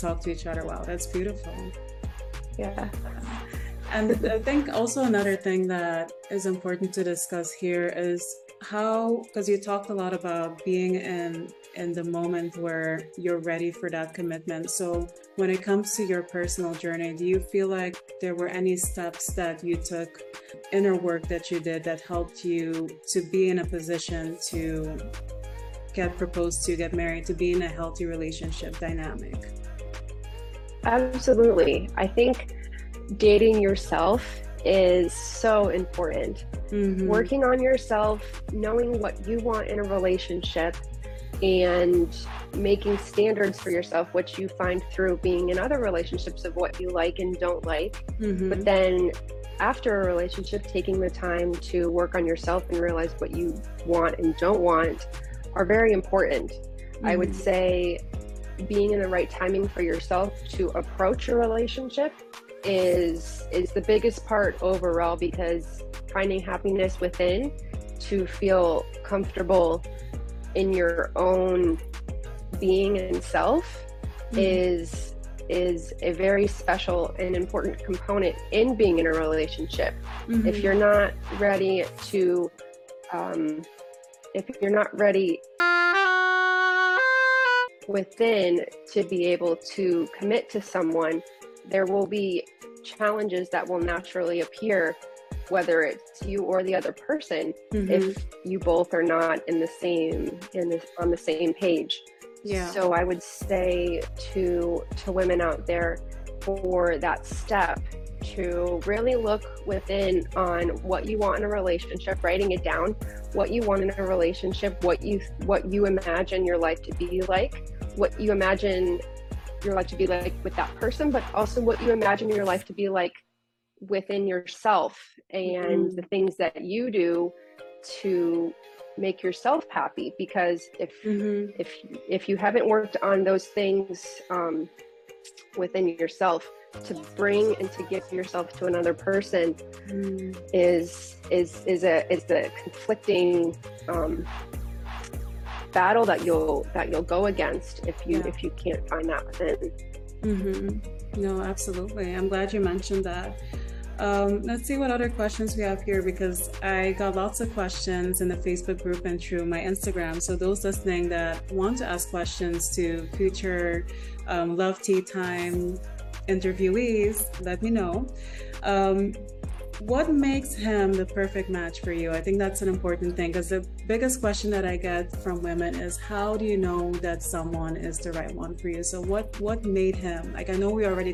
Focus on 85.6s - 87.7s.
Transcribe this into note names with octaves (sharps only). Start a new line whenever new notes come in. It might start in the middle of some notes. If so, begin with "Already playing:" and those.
Already playing: F4
G4
F#4
C5
B4